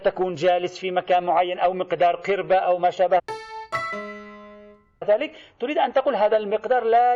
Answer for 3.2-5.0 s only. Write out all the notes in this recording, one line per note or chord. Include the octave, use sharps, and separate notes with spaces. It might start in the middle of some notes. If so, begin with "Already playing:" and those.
A4
E5 C#6 E6 B6
G#3